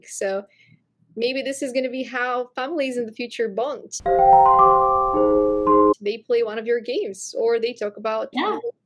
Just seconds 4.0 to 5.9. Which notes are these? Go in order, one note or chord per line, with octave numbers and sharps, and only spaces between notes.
G4 C5 F5
G5
A#5
C6
G4 C5 D6
D#4 G#4 C5
D#4 G#4 C5 C6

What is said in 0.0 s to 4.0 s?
So maybe this is going to be how families in the future bond.